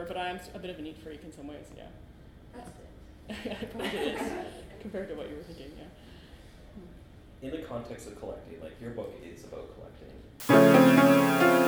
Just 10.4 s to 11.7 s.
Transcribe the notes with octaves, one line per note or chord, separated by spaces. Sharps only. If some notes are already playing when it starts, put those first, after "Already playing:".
C#3 F3 A3 C#4
C4
C#4
F4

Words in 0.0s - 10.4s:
But I'm a bit of a neat freak in some ways. Yeah, That's good. yeah, it probably is compared to what you were thinking. Yeah, In the context of collecting, like your book is about collecting,